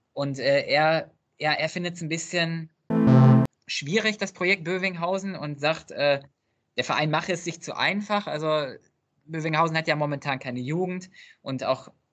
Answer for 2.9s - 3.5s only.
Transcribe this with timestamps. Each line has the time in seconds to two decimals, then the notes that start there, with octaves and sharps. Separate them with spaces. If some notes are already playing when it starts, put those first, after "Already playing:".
Already playing: E3 A3 C4
3.07 C3